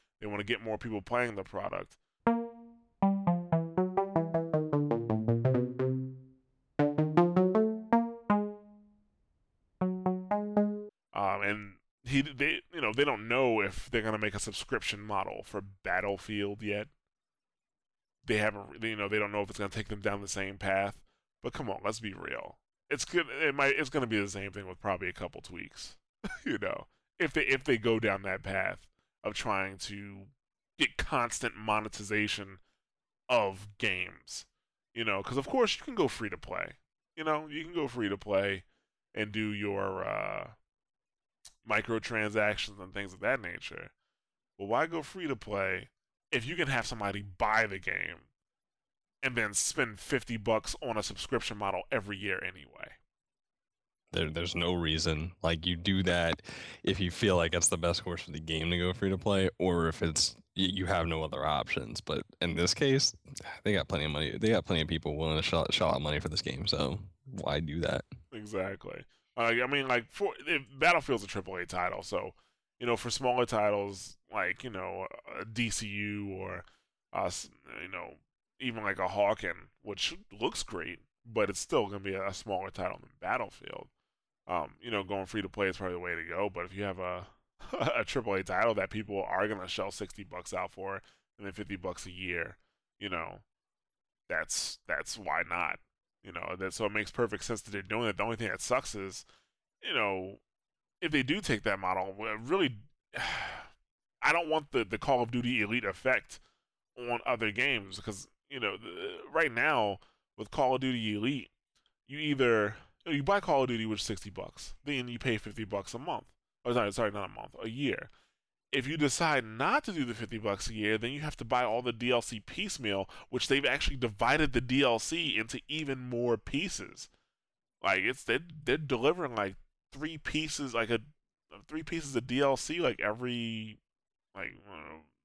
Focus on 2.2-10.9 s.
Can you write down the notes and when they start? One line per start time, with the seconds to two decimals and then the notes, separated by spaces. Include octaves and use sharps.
2.27 A#3
3.02 G3
3.27 F3
3.52 E3
3.77 F#3
3.97 G3
4.16 E3
4.34 E3
4.54 D#3
4.73 D3
4.91 A#2
5.10 A2
5.28 A#2
5.45 C3
5.54 B2
5.79 C3
6.79 D3
6.98 D#3
7.17 F3
7.36 F#3
7.55 A3
7.93 A#3
8.30 G#3
9.81 F#3
10.06 F#3
10.31 G#3
10.57 G#3